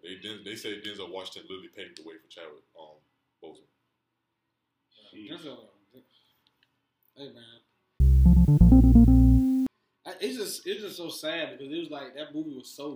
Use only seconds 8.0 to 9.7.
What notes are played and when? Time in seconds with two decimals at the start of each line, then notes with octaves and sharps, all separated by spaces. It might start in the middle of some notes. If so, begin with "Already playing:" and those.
Already playing: C2 C3
8.25 F3
8.36 F3
8.48 D3
8.60 A#1 A#2 F3
8.72 C4
8.84 C4
8.95 A#3
9.08 C4